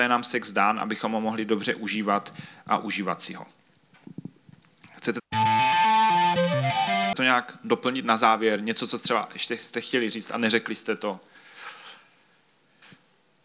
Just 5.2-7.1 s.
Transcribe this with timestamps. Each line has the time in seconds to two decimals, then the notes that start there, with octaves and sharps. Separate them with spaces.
5.33 A2 A5
5.46 A2
5.59 C3
5.72 F3
5.84 A3
6.10 F3
6.36 F3 C5
6.49 C3 D5
6.62 F5
6.70 F3 G5
6.87 G3 F5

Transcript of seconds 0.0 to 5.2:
je nám sex dán, abychom ho mohli dobře užívat a užívat si ho. Chcete